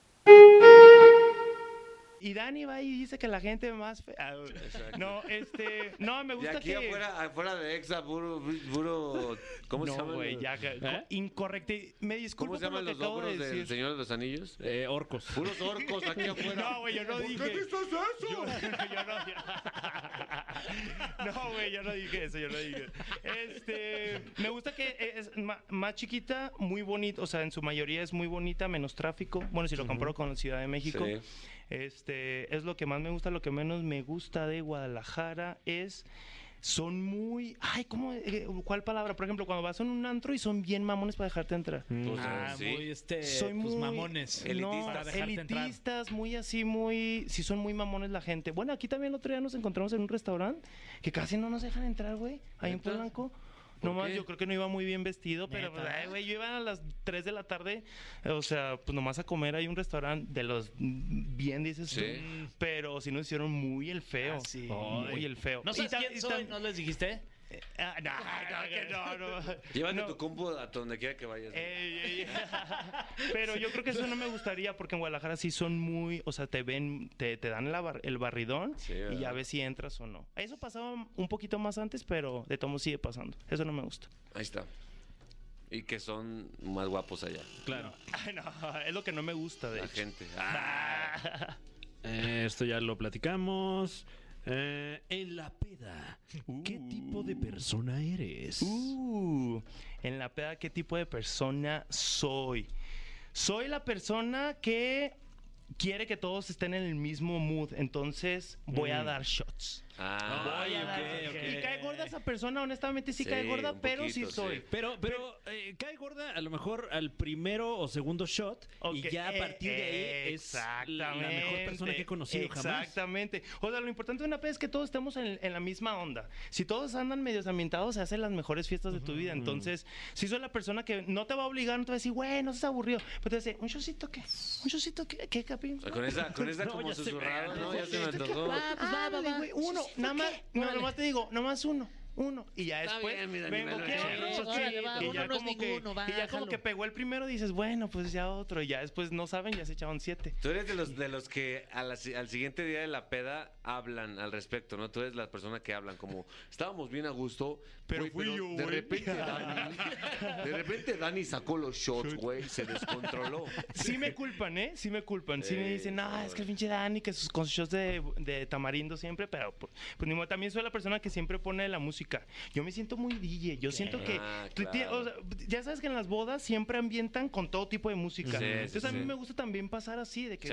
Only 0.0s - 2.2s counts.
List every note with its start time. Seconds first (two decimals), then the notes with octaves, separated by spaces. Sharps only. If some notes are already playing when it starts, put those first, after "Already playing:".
0.27 G#4
0.62 A#4